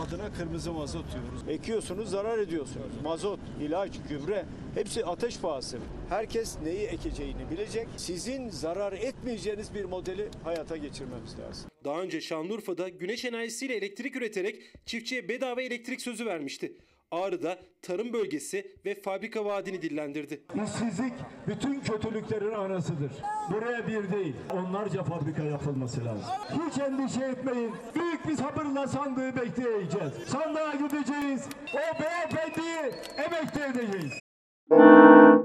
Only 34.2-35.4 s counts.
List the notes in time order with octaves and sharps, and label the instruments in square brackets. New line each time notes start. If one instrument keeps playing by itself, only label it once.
[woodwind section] D#3 E3 A3 C4 D4 D#4